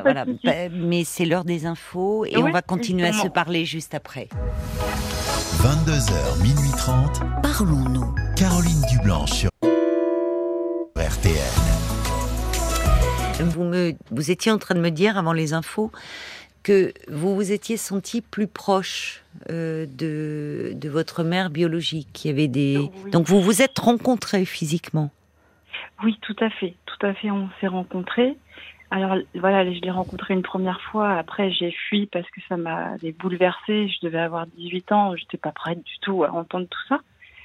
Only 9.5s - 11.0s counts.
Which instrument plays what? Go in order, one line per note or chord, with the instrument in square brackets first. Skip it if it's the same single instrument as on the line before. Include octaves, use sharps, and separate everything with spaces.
[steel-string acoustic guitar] E4 F4 B4 D5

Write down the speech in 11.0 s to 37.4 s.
RTL. Vous, me, vous étiez en train de me dire avant les infos que vous vous étiez senti plus proche euh, de, de votre mère biologique. qui avait des... Donc vous vous êtes rencontrés physiquement oui, tout à fait, tout à fait. On s'est rencontrés. Alors voilà, je l'ai rencontré une première fois. Après, j'ai fui parce que ça m'a bouleversée. Je devais avoir 18 ans. J'étais pas prête du tout à entendre tout ça.